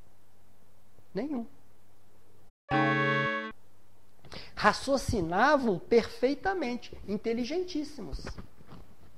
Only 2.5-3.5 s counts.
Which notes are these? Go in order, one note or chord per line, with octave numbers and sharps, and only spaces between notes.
C#3 A3 D#4 C#5 G5